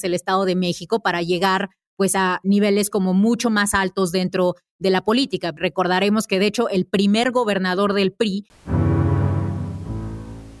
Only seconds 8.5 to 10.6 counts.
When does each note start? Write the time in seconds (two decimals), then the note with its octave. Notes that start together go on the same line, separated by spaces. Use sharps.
8.67 G1 E2 C#3 E3 G3
9.82 A1